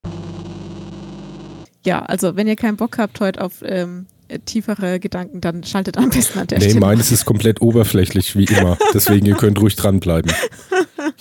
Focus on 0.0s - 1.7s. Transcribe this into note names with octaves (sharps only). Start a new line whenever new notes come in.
G1 G2 E3 F3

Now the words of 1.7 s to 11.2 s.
ja, also wenn ihr keinen Bock habt heute auf ähm, tiefere Gedanken, dann schaltet am besten an der nee, Stelle. Nee, meines ist komplett oberflächlich, wie immer. Deswegen, ihr könnt ruhig dranbleiben.